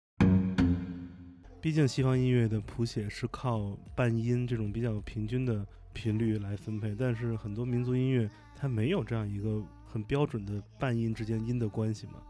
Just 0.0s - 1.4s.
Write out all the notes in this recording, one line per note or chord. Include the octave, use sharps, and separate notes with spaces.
F#2
F2